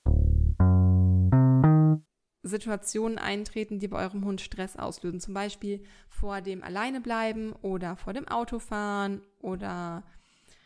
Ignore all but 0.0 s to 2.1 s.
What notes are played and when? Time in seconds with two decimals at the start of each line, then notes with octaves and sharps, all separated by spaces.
0.06 D1
0.60 F#2
1.32 C3
1.64 D#3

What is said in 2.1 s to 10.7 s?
Situationen eintreten, die bei eurem Hund Stress auslösen. Zum Beispiel vor dem Alleinebleiben oder vor dem Autofahren oder